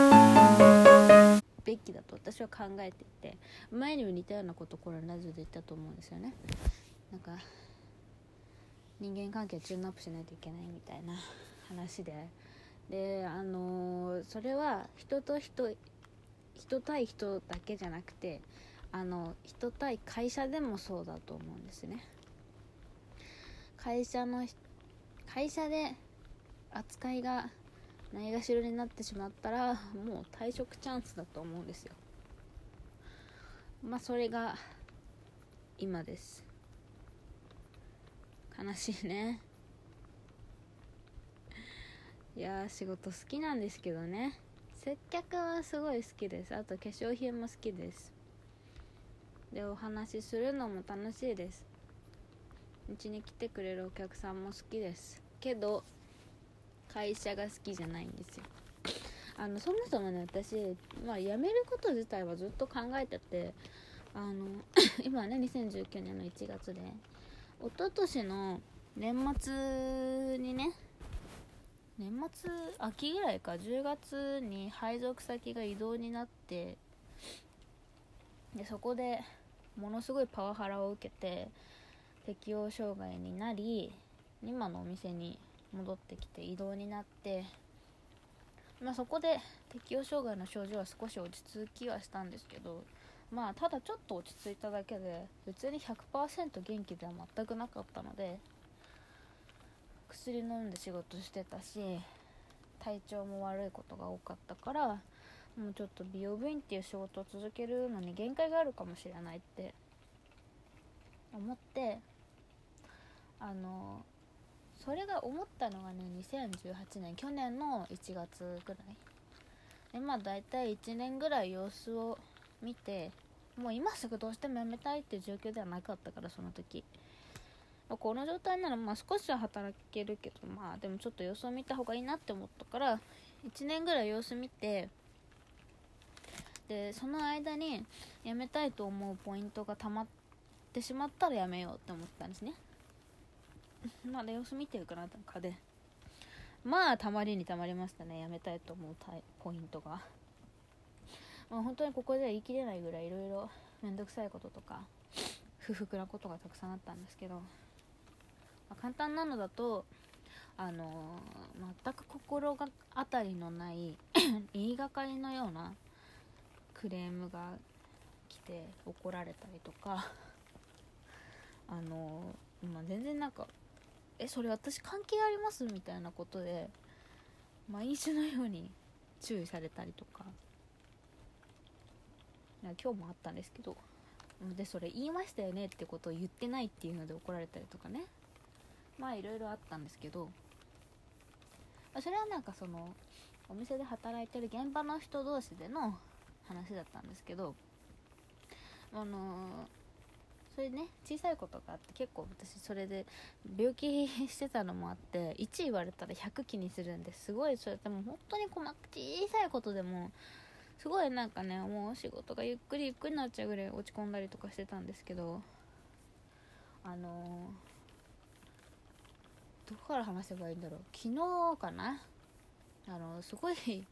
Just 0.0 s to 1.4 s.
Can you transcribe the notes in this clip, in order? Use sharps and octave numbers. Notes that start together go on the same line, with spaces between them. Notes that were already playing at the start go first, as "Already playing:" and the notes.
Already playing: C#4
A2 A5
G#3 A5
G#3 C#5
G#3 C#5
G#3 D#5